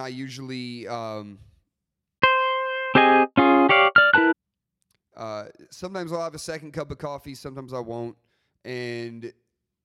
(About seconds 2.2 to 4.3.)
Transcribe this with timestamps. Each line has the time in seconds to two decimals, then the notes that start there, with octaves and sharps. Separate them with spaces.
2.23 C5
2.95 C4 G4 G#4 D#5 G#5
3.37 C#4 F4 G#4
3.69 G4 C#5 D5 F5
3.96 D5 F6
4.14 E4 A#4 B4 A5 F#6